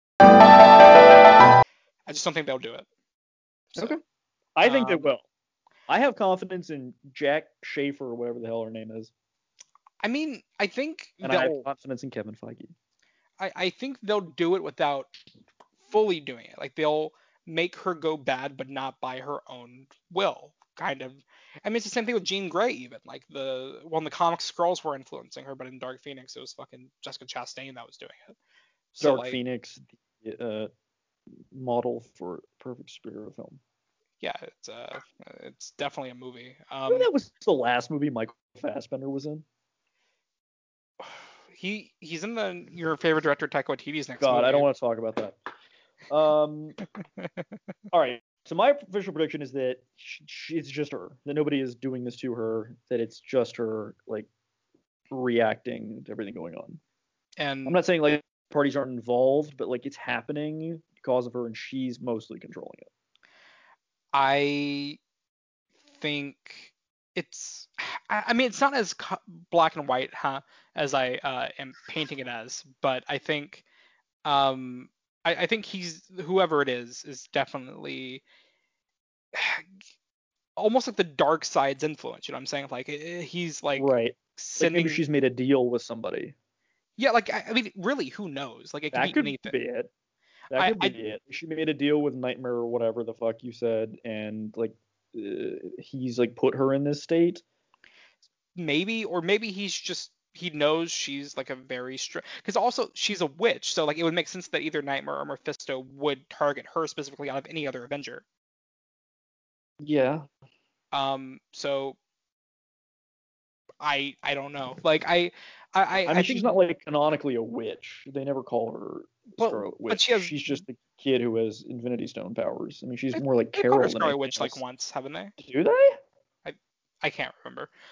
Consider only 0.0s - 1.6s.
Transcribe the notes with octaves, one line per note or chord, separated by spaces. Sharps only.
A2 G3 B3 D5 G5
E5 A5
E5 A5
D5 G5
B4 E5
D5 G5
E5 A5
B2 B3 G5 B5